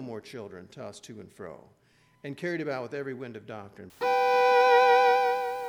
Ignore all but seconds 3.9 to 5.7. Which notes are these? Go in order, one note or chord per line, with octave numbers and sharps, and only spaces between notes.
B4 G5